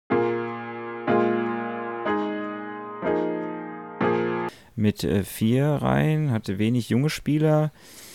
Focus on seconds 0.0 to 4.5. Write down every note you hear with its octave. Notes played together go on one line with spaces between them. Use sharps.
A#2 A#3 F4 G#4
A#2 G#3 F4 G#4
G#3 D#4 G#4
F3 A#3 D#4 G#4
A#2 F3 A#3 G#4